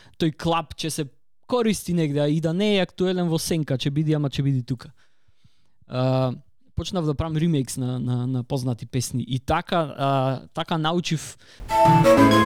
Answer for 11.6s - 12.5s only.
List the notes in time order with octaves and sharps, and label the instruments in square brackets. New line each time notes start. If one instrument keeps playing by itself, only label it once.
[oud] E4 [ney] A5
[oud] B2 [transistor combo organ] D3 E3
[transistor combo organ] A#3 E4 [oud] B3 [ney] C#5
[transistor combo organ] A2 G#3 [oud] B3 E4 C5 [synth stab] C#4 [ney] B5
[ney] C6 [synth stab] G#6